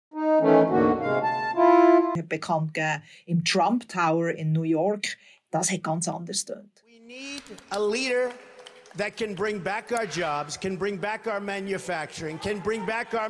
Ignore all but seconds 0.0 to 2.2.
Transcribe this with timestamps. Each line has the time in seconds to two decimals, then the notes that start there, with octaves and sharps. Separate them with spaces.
0.14 D#4
0.40 D#3 E3 A3 C#4
0.70 D2 G#2 D3 A#3 F#4
1.01 C3 G#3 F5
1.23 A5
1.55 E4 F4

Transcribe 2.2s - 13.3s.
hat bekannt gegeben, im Trump Tower in New York, das hat ganz anders tönt. We need a leader that can bring back our jobs, can bring back our manufacturing, can bring back our